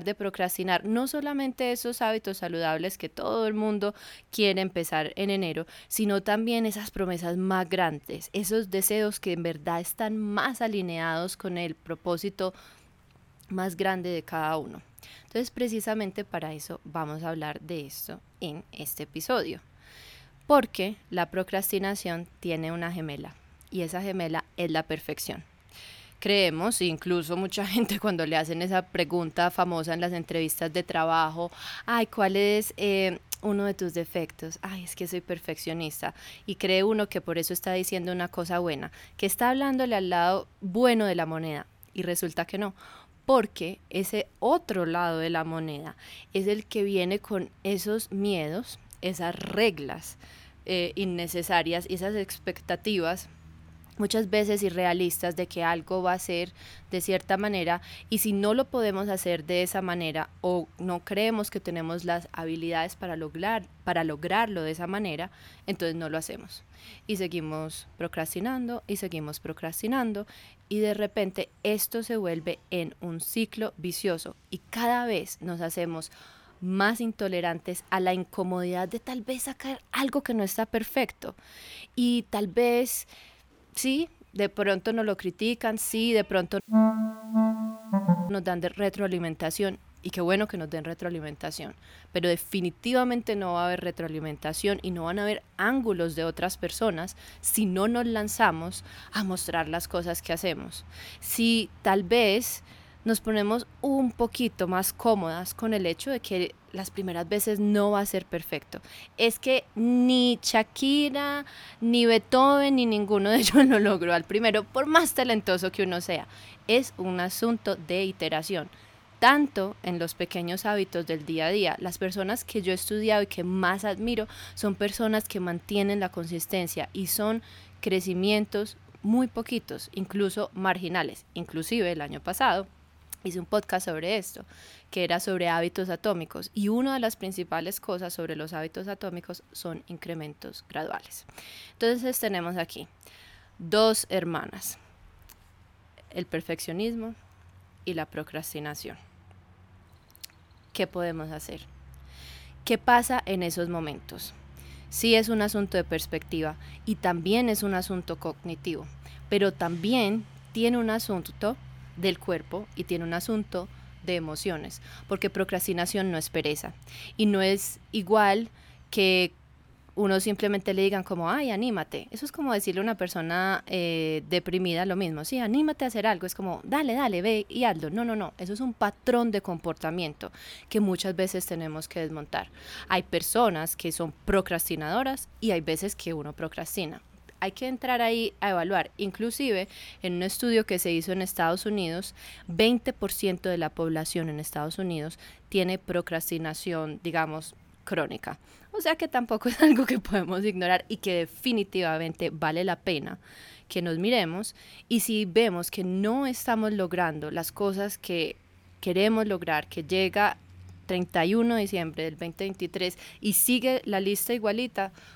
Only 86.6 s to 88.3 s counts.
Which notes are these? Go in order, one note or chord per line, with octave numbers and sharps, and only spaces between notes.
A3
A3
G3
F3